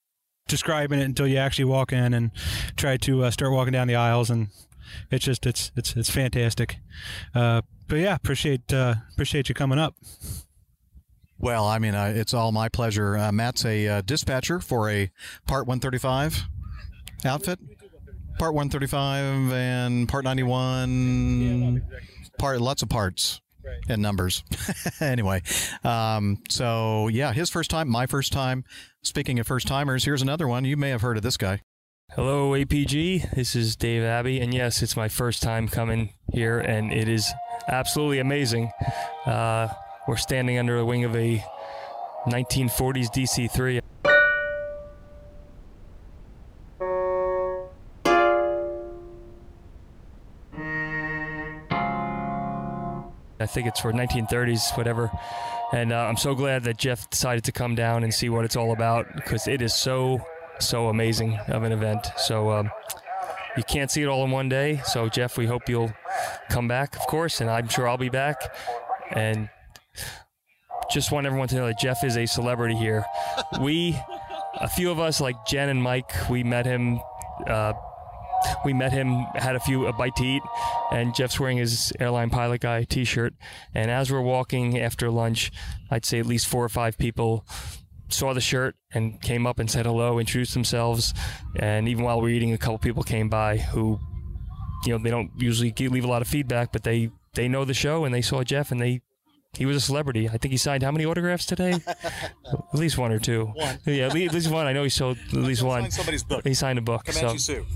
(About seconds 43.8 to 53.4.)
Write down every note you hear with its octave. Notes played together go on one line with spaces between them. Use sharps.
D5 D6 F#6 A#6
F#3
F4 G#4 D5
D#3
C#3 F3 F#3 G#3 F4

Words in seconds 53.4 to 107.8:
I think it's for 1930s, whatever. And uh, I'm so glad that Jeff decided to come down and see what it's all about because it is so, so amazing of an event. So um, you can't see it all in one day. So, Jeff, we hope you'll come back, of course, and I'm sure I'll be back. And just want everyone to know that Jeff is a celebrity here. We, a few of us, like Jen and Mike, we met him. Uh, we met him, had a few a bite to eat, and Jeff's wearing his airline pilot guy T-shirt. And as we're walking after lunch, I'd say at least four or five people saw the shirt and came up and said hello, introduced themselves, and even while we were eating, a couple people came by who, you know, they don't usually leave a lot of feedback, but they they know the show and they saw Jeff and they. He was a celebrity. I think he signed how many autographs today? at least one or two. One. Yeah, at le- at least one. I know he sold at least one. signed somebody's book. He signed a book. Comanche so, Sue.